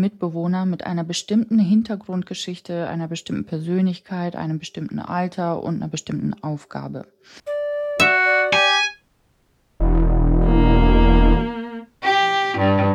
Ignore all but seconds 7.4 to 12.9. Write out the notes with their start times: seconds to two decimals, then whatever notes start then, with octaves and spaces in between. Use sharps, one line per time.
7.47 D5
8.00 F#4 E5
8.25 D5
8.53 G4 G#5
9.80 E1
10.45 A#3
12.03 G4
12.58 G2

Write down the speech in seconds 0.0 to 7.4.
Mitbewohner mit einer bestimmten Hintergrundgeschichte, einer bestimmten Persönlichkeit, einem bestimmten Alter und einer bestimmten Aufgabe.